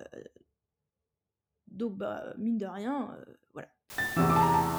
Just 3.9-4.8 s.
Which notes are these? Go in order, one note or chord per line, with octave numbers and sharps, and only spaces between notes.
A6
E2 C3 E3 E6
D6
A5
A#5
A5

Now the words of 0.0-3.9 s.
donc, bah, mine de rien, voilà.